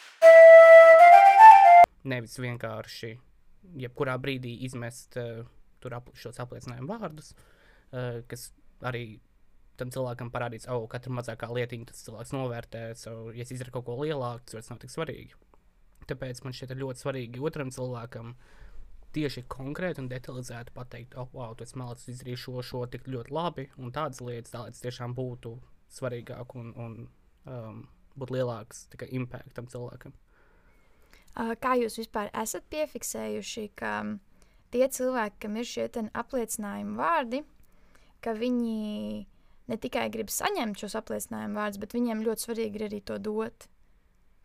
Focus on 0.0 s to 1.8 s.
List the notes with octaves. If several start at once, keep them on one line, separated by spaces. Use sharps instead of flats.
E5
F5
G5
G5
A5
G5
F5